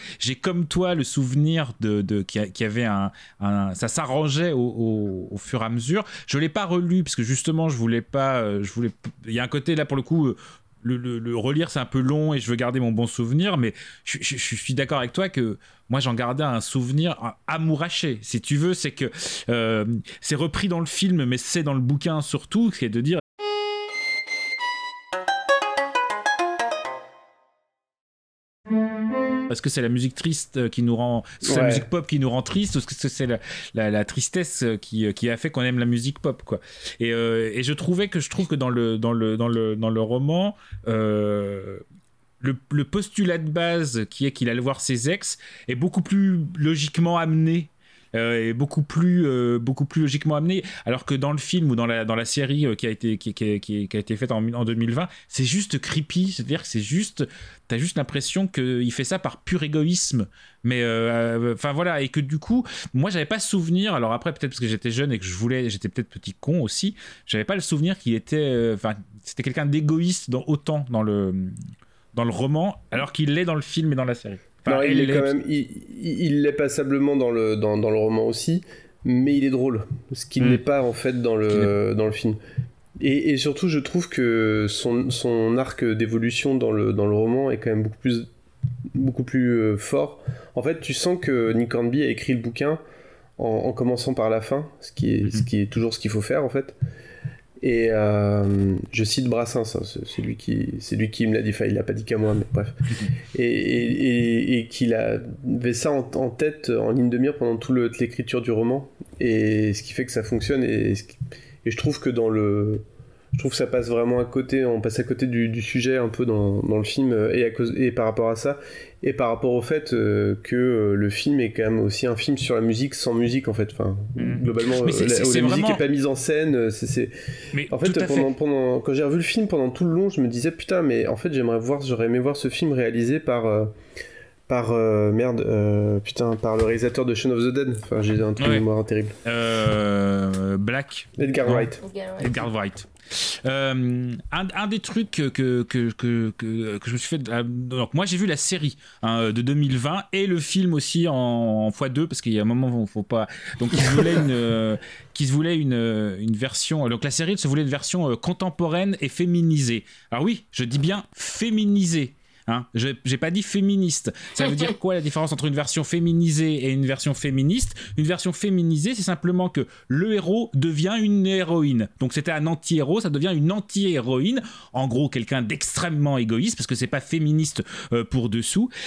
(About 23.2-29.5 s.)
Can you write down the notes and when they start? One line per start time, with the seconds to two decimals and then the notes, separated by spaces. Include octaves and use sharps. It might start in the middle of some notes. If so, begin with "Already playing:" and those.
23.40 G#4
23.91 C7
24.29 C7
24.61 B5
25.13 F#3
25.28 G5
25.49 C#5
25.62 G#4
25.77 C#4
25.95 B4
26.10 G#3
26.26 G#5
26.39 F4
26.59 A#3
26.71 D#5
26.85 C3
28.67 A3
29.08 C4